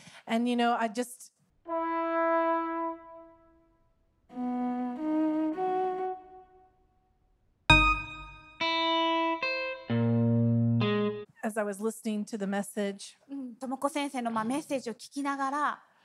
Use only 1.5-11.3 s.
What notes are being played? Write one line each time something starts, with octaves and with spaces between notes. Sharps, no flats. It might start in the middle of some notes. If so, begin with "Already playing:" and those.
E4
B3
D#4
F#4
G1 D#4 D#6 G6
E4
C5
A#2
G#3